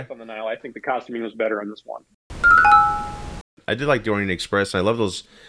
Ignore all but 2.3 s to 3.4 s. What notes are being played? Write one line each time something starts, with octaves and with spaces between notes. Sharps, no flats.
F6
E6
F#6
G#5
E6